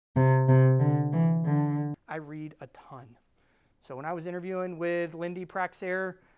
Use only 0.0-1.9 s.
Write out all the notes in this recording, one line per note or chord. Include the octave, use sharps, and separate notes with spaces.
C3
C3
D3
E3
D3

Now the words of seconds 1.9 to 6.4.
I read a ton. So when I was interviewing with Linde Praxair,